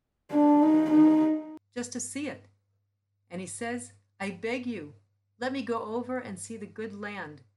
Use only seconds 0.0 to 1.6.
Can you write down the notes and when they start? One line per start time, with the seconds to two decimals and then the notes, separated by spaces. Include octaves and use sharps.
0.31 D4
0.62 D#4
0.91 D#4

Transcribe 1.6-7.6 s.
just to see it. And he says, I beg you, let me go over and see the good land